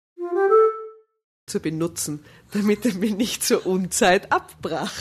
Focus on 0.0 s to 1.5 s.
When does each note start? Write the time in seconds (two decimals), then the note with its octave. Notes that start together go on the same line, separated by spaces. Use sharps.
0.18 F4
0.34 G4
0.49 A4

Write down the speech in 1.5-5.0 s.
zu benutzen, damit er mir nicht zur Unzeit abbrach.